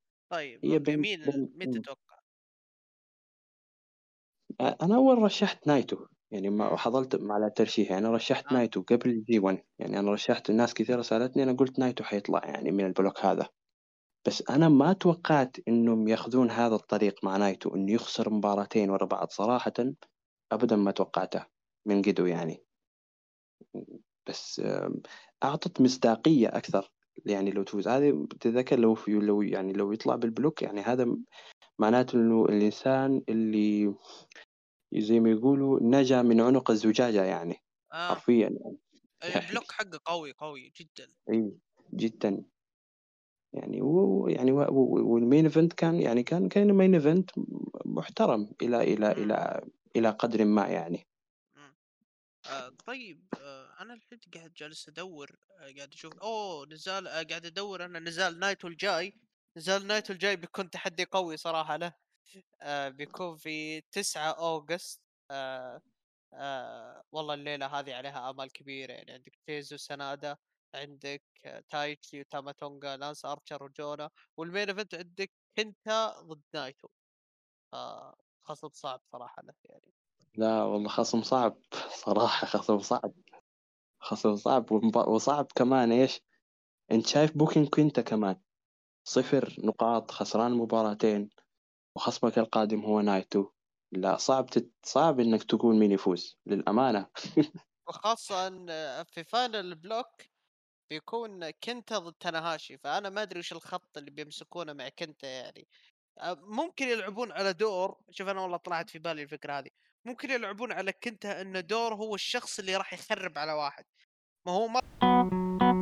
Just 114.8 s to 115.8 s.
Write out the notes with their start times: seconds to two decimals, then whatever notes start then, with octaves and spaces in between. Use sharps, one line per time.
115.02 F#3 B3
115.32 F#3
115.61 F#3 B3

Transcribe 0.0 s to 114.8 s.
طيب هي بين مين. بين مين تتوقع؟ أنا أول رشحت نايتو يعني ما مم. حضرت على الترشيح يعني أنا رشحت آه. نايتو قبل الجي 1 يعني أنا رشحت الناس كثيرة سألتني أنا قلت نايتو حيطلع يعني من البلوك هذا. بس أنا ما توقعت إنهم يأخذون هذا الطريق مع نايتو إنه يخسر مباراتين ورا بعض صراحة. أبدا ما توقعته من قيدو يعني. بس آم، أعطت مصداقية أكثر يعني لو تفوز. هذه تتذكر لو في لو يعني لو يطلع بال block يعني هذا معناته إنه الإنسان اللي زي ما يقولوا نجا من عنق الزجاجة يعني. آه. حرفيا يعني. ال block حقه قوي قوي جدا. اي جدا. يعني و يعني وال main event كان يعني كان كان main event محترم إلى إلى. إلى إلى قدر ما يعني. آه طيب آه أنا الحين قاعد جالس أدور آه قاعد أشوف أوه نزال آه قاعد أدور أنا نزال نايتو الجاي نزال نايتو الجاي بيكون تحدي قوي صراحة له آه بيكون في 9 August آه آه والله الليلة هذه عليها آمال كبيرة يعني عندك تيزو سنادا عندك تايتشي وتاماتونجا لانس أرشر وجونا وال main event عندك كنتا ضد نايتو. آه خصم صعب صراحة له يعني. لا والله خصم صعب صراحة خصم صعب. خصم صعب وصعب كمان إيش؟ أنت شايف booking كوينتا كمان. صفر نقاط خسران مباراتين وخصمك القادم هو نايتو. لا صعب تت... صعب إنك تقول مين يفوز إن، آه، في final block بيكون كنتا ضد تاناهاشي فأنا ما أدري وش الخط اللي بيمسكونه مع كنتا يعني. ممكن يلعبون على دور شوف أنا والله طلعت في بالي الفكرة هذه. ممكن يلعبون على كنتا إن دور هو الشخص اللي راح يخرب على واحد. ما هو ما